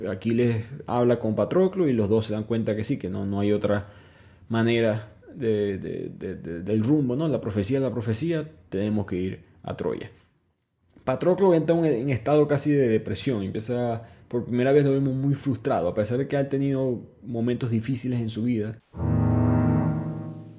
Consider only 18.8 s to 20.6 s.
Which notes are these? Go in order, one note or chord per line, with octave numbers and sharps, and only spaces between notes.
E2 A2 D#3